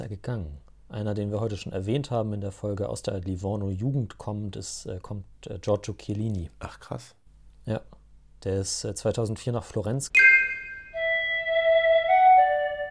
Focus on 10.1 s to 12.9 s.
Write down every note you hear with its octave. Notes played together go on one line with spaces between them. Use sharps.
G6 C7 D#7
E5
F#5
D5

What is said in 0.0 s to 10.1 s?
er gegangen. Einer, den wir heute schon erwähnt haben in der Folge aus der Livorno Jugend kommt, ist, äh, kommt äh, Giorgio Chiellini. Ach krass. Ja, der ist 2004 äh, nach Florenz